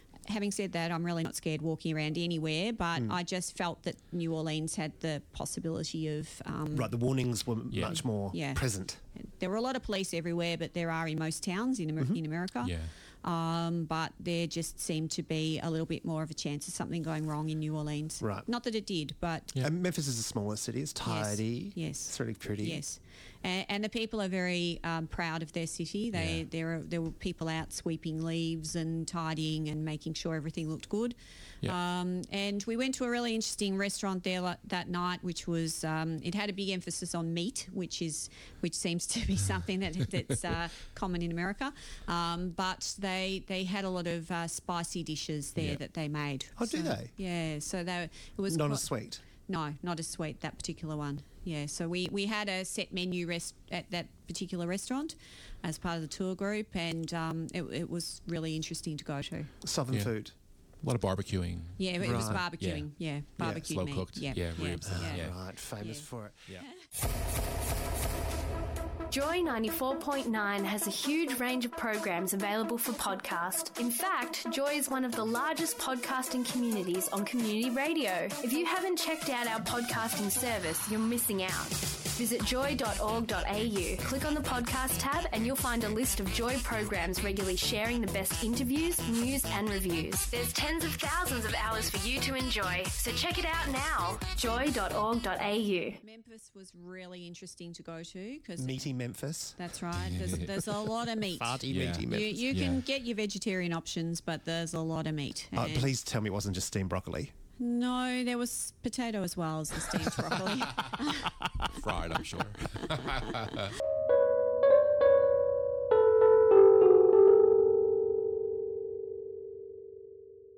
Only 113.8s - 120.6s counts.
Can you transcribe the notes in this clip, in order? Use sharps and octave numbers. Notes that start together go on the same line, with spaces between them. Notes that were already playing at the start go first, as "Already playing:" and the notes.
Already playing: C#5 D#5
B4 C#5
C#5
C5 D5
B4 C#5
A4 B4
A4 B4
G4 A4
F#4 G#4
G4 A4
G#4 A#4